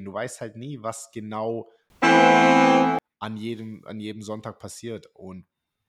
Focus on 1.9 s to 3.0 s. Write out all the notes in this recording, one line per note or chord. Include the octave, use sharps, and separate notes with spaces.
E3 A3 B3 C4